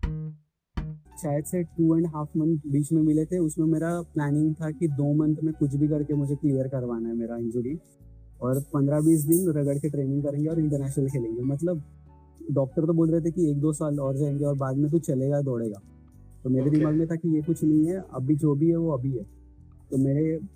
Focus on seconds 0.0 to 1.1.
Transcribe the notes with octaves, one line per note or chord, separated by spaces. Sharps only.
D#3
D#3